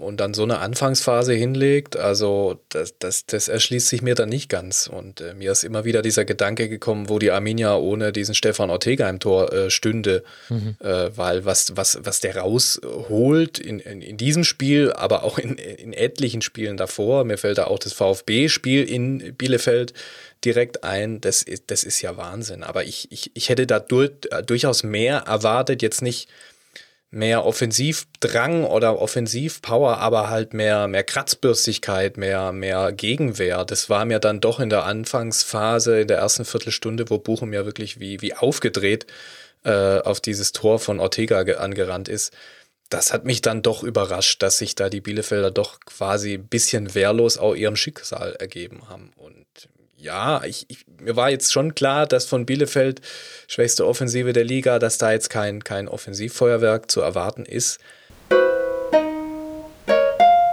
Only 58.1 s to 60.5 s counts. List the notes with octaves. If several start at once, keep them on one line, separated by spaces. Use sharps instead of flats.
E4 F#4 B4 C5
D#4 D#5
A#4 C#5 D#5
F5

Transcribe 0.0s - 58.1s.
und dann so eine Anfangsphase hinlegt, also das, das, das erschließt sich mir dann nicht ganz. Und äh, mir ist immer wieder dieser Gedanke gekommen, wo die Arminia ohne diesen Stefan Ortega im Tor äh, stünde, mhm. äh, weil was was was der rausholt in, in, in diesem Spiel, aber auch in, in etlichen Spielen davor. Mir fällt da auch das VfB-Spiel in Bielefeld direkt ein. Das ist, das ist ja Wahnsinn. Aber ich, ich, ich hätte da durch, durchaus mehr erwartet, jetzt nicht mehr Offensivdrang oder Offensivpower, aber halt mehr, mehr Kratzbürstigkeit, mehr, mehr Gegenwehr. Das war mir dann doch in der Anfangsphase, in der ersten Viertelstunde, wo Buchum ja wirklich wie, wie aufgedreht äh, auf dieses Tor von Ortega angerannt ist. Das hat mich dann doch überrascht, dass sich da die Bielefelder doch quasi ein bisschen wehrlos auch ihrem Schicksal ergeben haben. Und ja, ich, ich, mir war jetzt schon klar, dass von Bielefeld, schwächste Offensive der Liga, dass da jetzt kein, kein Offensivfeuerwerk zu erwarten ist.